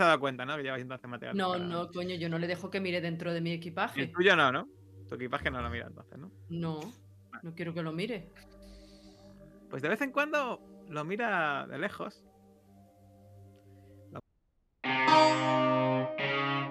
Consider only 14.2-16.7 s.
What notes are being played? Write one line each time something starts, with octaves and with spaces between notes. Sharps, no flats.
C3
D#4
C#3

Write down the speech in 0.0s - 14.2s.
ha dado cuenta, ¿no? Que lleváis entonces material de No, escalada. no, coño, yo no le dejo que mire dentro de mi El equipaje. tuyo no, ¿no? Tu equipaje no lo mira entonces, ¿no? No, no quiero que lo mire. Pues de vez en cuando lo mira de lejos. Lo